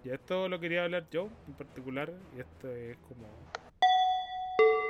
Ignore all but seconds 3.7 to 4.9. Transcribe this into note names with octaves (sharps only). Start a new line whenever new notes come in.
F#5
A4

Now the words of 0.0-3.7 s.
Y esto lo quería hablar yo en particular. Y esto es como.